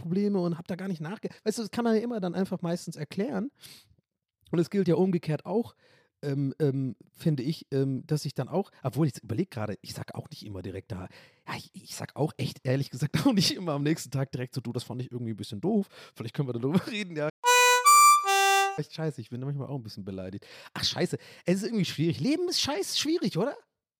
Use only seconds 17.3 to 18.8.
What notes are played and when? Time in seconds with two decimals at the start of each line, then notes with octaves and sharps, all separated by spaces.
17.46 B4
17.86 D6
18.26 G4